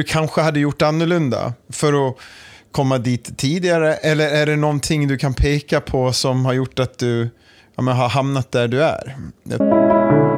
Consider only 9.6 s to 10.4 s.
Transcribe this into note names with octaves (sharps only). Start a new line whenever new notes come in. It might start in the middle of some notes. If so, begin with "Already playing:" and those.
Already playing: G#3 C#4
E4
E4
D3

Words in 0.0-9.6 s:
kanske hade gjort annorlunda för att komma dit tidigare? Eller är det någonting du kan peka på som har gjort att du ja, men har hamnat där du är? Jag